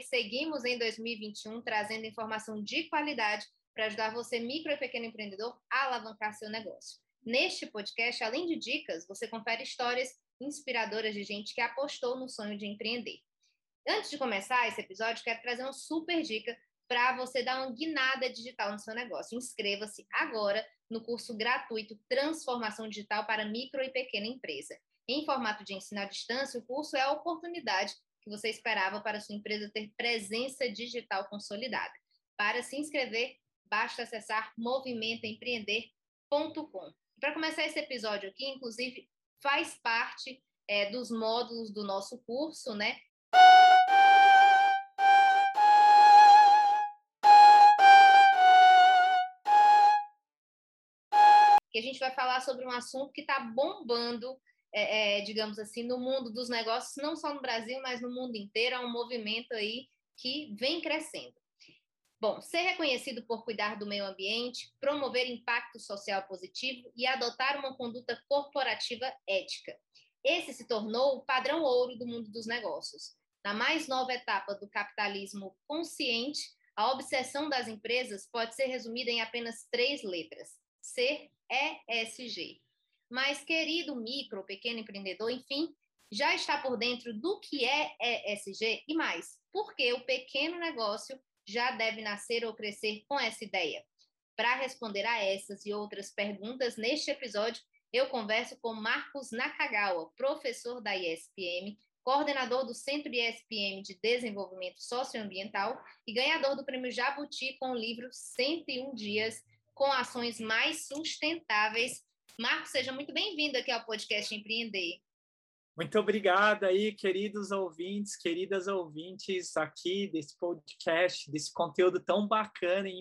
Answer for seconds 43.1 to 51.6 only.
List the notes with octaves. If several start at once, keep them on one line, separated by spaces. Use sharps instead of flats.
F#5
G5
G5
G#5
G#5
G5
F#5
G#5
G#5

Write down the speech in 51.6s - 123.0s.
Que a gente vai falar sobre um assunto que está bombando, é, é, digamos assim, no mundo dos negócios, não só no Brasil, mas no mundo inteiro. É um movimento aí que vem crescendo. Bom, ser reconhecido por cuidar do meio ambiente, promover impacto social positivo e adotar uma conduta corporativa ética. Esse se tornou o padrão ouro do mundo dos negócios. Na mais nova etapa do capitalismo consciente, a obsessão das empresas pode ser resumida em apenas três letras: C, E, S, G. Mas, querido micro, pequeno empreendedor, enfim, já está por dentro do que é ESG e mais, porque o pequeno negócio já deve nascer ou crescer com essa ideia? Para responder a essas e outras perguntas, neste episódio, eu converso com Marcos Nakagawa, professor da ISPM, coordenador do Centro ISPM de Desenvolvimento Socioambiental e ganhador do Prêmio Jabuti com o livro 101 Dias com Ações Mais Sustentáveis. Marcos, seja muito bem-vindo aqui ao podcast Empreender. Muito obrigado aí, queridos ouvintes, queridas ouvintes aqui desse podcast, desse conteúdo tão bacana e